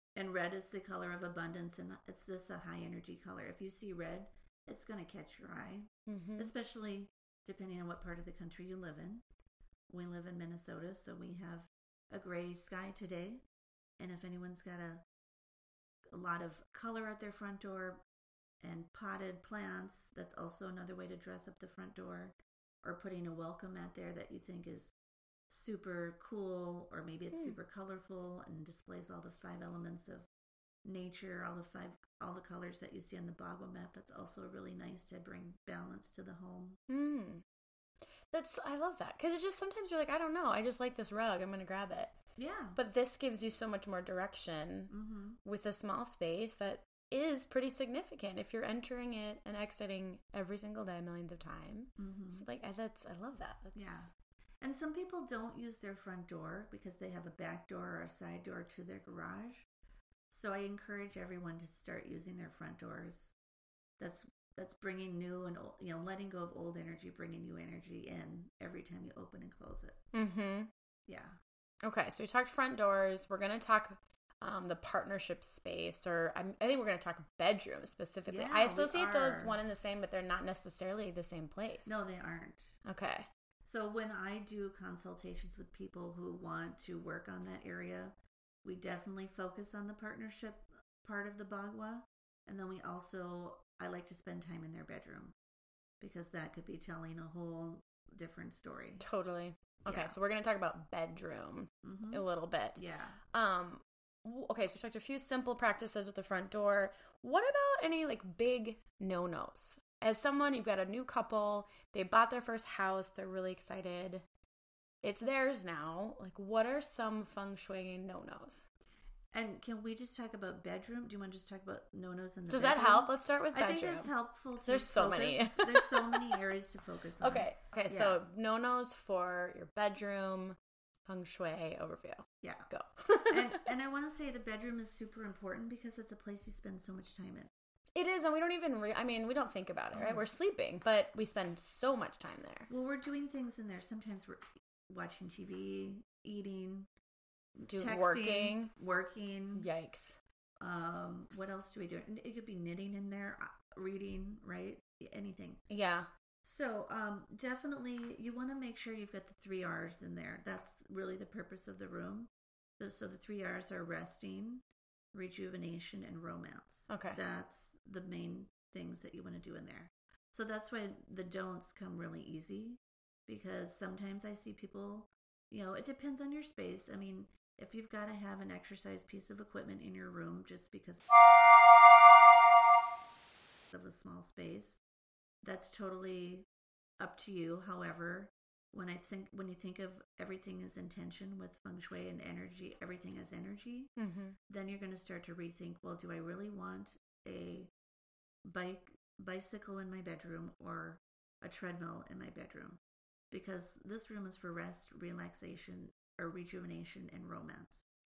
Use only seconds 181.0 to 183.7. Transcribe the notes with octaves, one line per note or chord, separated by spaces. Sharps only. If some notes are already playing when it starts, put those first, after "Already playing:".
F5 F#5 A#5 D6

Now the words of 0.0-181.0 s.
And red is the color of abundance, and it's just a high energy color. If you see red, it's going to catch your eye, Mm-hmm. especially depending on what part of the country you live in. We live in Minnesota, so we have a gray sky today. And if anyone's got a a lot of color at their front door and potted plants, that's also another way to dress up the front door. Or putting a welcome mat there that you think is super cool, or maybe it's Hmm. super colorful and displays all the five elements of nature, all the five, all the colors that you see on the Bagua map. That's also really nice to bring balance to the home. Mm. That's I love that because it's just sometimes you're like I don't know I just like this rug I'm gonna grab it Yeah. but this gives you so much more direction mm-hmm. with a small space that is pretty significant if you're entering it and exiting every single day millions of times. Mm-hmm. It's like I- that's I love that. That's, Yeah. And some people don't use their front door because they have a back door or a side door to their garage. So I encourage everyone to start using their front doors. That's that's bringing new and old, you know, letting go of old energy, bringing new energy in every time you open and close it. Mm-hmm. Yeah. Okay, so we talked front doors. We're gonna talk um, the partnership space, or I'm, I think we're gonna talk bedroom specifically. Yeah, I associate those one and the same, but they're not necessarily the same place. No, they aren't. Okay. So when I do consultations with people who want to work on that area, we definitely focus on the partnership part of the Bagua. And then we also I like to spend time in their bedroom because that could be telling a whole different story. Totally. Okay, Yeah. so we're gonna talk about bedroom hmm a little bit. Yeah. Um. Okay, so we talked a few simple practices with the front door. What about any like big no nos? As someone, you've got a new couple, they bought their first house, they're really excited. It's theirs now. Like, what are some feng shui no nos? And can we just talk about bedroom? Do you want to just talk about no-nos in the Does that help? Let's start with I think that's helpful. To There's so many. there's so many areas to focus on. Okay. Okay. So no nos for your bedroom feng shui overview. Yeah. Go. and, and I want to say the bedroom is super important because it's a place you spend so much time in. it is, and we don't even. Re- I mean, we don't think about it, right? Mm. We're sleeping, but we spend so much time there. Well, we're doing things in there. Sometimes we're watching TV, eating, Do texting, working. working. Yikes. Um, what else do we do? It could be knitting in there, uh, reading, right? Anything. Yeah. So, um, definitely, you want to make sure you've got the three R's in there. That's really the purpose of the room. So, the three R's are resting, rejuvenation, and romance. Okay. That's the main things that you want to do in there. So, that's why the don'ts come really easy because sometimes I see people, you know, it depends on your space. I mean, if you've got to have an exercise piece of equipment in your room just because